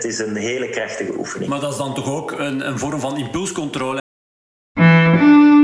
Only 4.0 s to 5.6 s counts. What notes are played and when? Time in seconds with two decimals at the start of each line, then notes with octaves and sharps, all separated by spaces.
4.78 E3
5.16 D4